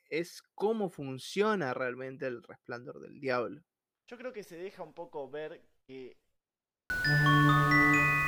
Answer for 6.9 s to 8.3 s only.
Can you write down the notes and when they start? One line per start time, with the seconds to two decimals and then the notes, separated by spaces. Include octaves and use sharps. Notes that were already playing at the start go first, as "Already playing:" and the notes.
Already playing: F#6
7.03 D3 A6
7.26 C#6
7.49 D#6
7.71 B6
7.94 D#7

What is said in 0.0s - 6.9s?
es cómo funciona realmente el resplandor del diablo. Yo creo que se deja un poco ver que